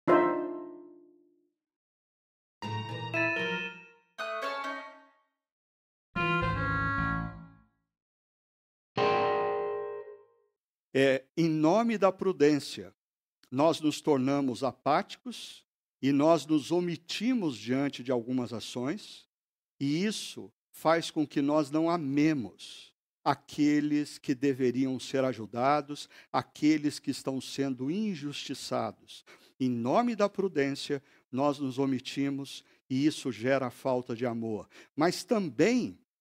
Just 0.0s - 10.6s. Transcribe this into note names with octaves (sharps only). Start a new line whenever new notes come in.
D4 D#4 F4 C5 E5
F#2 A2 C#3 A#5
A#2 E3
E4 A6 D#7 E7
F3 F#3 A#4 G7
A3 D#6 F#6
C#4 C#5 A5 F6
C#4 D#4
E3 F#3 F4
G#1 D2 E3 C5
C#4
A1
G#4 A#4 C5 D5 G5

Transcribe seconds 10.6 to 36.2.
é, em nome da prudência, nós nos tornamos apáticos e nós nos omitimos diante de algumas ações, e isso faz com que nós não amemos aqueles que deveriam ser ajudados, aqueles que estão sendo injustiçados. Em nome da prudência, nós nos omitimos e isso gera falta de amor. Mas também,